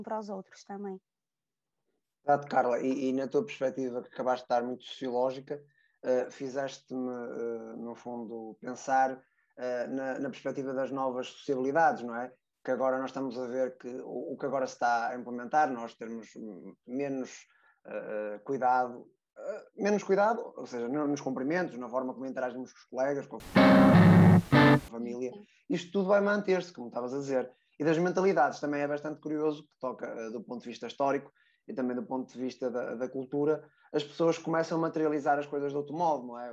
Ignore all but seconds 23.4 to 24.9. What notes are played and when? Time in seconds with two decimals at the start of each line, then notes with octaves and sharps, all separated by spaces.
23.56 G3 C4 C#4 C5 C#5 D#5
23.92 G#2 D#3 F3 F#3
24.52 C#3 B3 D4 A4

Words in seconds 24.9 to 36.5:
família, isto tudo vai manter-se, como estavas a dizer. E das mentalidades também é bastante curioso, que toca do ponto de vista histórico, e também do ponto de vista da, da, cultura, as pessoas começam a materializar as coisas de outro modo, não é?